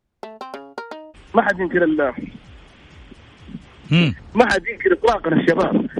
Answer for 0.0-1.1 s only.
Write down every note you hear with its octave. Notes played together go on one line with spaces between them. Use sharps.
A3
C4
C#3
A#4
D#4